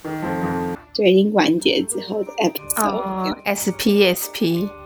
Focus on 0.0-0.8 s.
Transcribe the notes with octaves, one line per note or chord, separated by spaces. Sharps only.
D#3
F2 F3
F2 F3